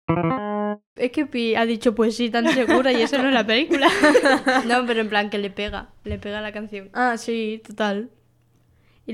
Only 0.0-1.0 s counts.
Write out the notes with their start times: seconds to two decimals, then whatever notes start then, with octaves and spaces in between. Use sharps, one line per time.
0.09 E3
0.16 F3
0.23 E3
0.30 C4
0.37 G#3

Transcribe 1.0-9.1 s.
es que Pi ha dicho pues sí, tan segura y eso no es la película. No, pero en plan que le pega. Le pega la canción. Ah, sí, total. Y